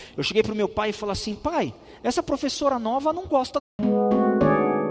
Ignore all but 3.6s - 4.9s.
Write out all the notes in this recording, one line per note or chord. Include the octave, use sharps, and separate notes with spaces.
G#3 B3
A3 C4 F#4
D#3 B3 D4 G#4 C#5 D5